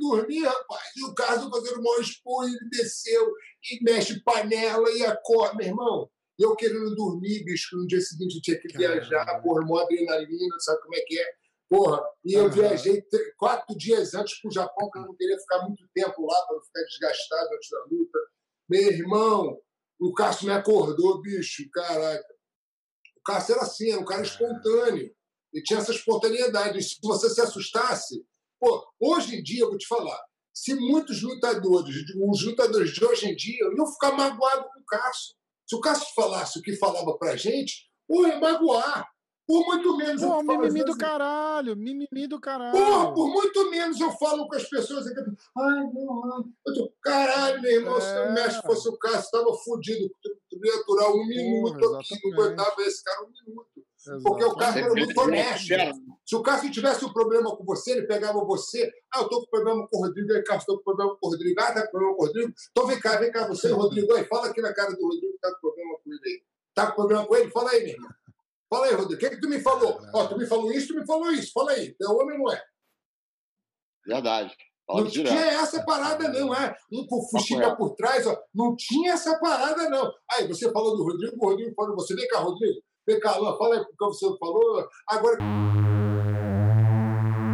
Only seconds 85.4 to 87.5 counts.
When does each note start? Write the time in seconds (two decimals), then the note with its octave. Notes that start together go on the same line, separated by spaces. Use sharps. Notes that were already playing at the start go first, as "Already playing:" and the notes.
Already playing: G#2
86.49 G2
86.58 G#2
86.69 A2